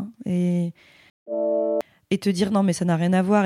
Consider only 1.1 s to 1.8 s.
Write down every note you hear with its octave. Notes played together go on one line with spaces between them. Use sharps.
A3 E4 A4 D5